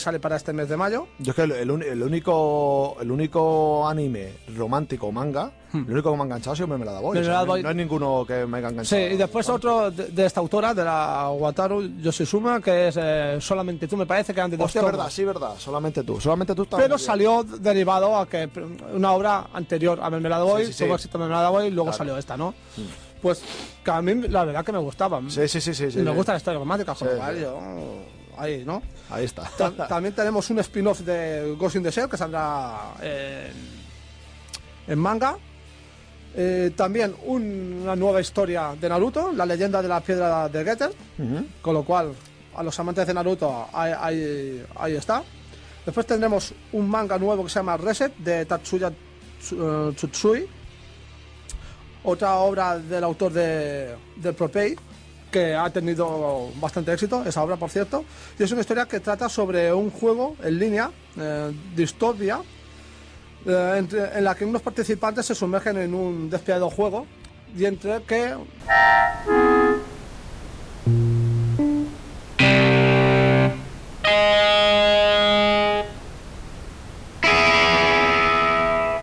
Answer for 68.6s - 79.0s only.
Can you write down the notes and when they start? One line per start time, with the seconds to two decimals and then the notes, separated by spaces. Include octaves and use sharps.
68.69 E5 F5 G5 A5 A#5
69.27 B3 C4 E4 F4 G#4
70.87 A#2
71.59 D4
72.40 C3 G3
74.05 G#4 D#5
77.24 E4 G#4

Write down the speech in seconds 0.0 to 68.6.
sale para este mes de mayo. Yo es que el, el el único el único anime romántico manga, el único que me ha enganchado Boy. O sea, Mermelada no, no hay ninguno que me haya Sí, enganchado. y después otro de, de esta autora, de la Wataru Yoshizuma, que es eh, Solamente tú, me parece que eran de Hostia, verdad, sí, verdad. Solamente tú. Solamente tú Pero salió derivado a que una obra anterior a Mermelada Boy, Sí, sí, sí. tuvo éxito Mermelada Boy y luego Claro. salió esta, ¿no? Pues que a mí la verdad que me gustaba. Sí, sí, sí, sí. me sí. gustan las historias románticas, con lo cual yo... Ahí, ¿no? Ahí está. Ta- También tenemos un spin-off de Ghost in the Shell que saldrá en, en manga. Eh, también un- una nueva historia de Naruto, la leyenda de la piedra de Getter. Con lo cual, a los amantes de Naruto, ahí, ahí- ahí está. Después tendremos un manga nuevo que se llama Reset de Tatsuya Tsu- eh, Tsutsui. Otra obra del autor de, de que ha tenido bastante éxito, esa obra por cierto. Y es una historia que trata sobre un juego en línea, eh, distopia, eh, entre- en la que unos participantes se sumergen en un despiadado juego y entre que